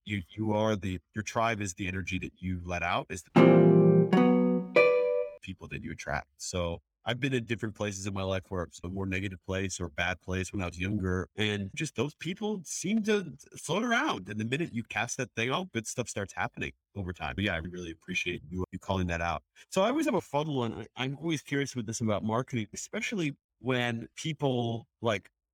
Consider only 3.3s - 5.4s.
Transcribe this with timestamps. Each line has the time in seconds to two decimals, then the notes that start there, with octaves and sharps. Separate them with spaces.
3.36 A#2 E3 F3 G3 A#3 C4
4.13 F#3 B3
4.76 B4 D5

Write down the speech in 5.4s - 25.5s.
people that you attract. So I've been in different places in my life where it's a more negative place or bad place when I was younger. And just those people seem to float around. And the minute you cast that thing out, good stuff starts happening over time. But yeah, I really appreciate you, you calling that out. So I always have a fun one. I'm always curious with this about marketing, especially when people like